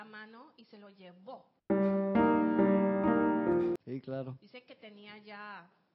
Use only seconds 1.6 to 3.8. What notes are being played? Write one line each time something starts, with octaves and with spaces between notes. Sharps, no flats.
G3
A#3 D#4
G3
A#3 D#4
F3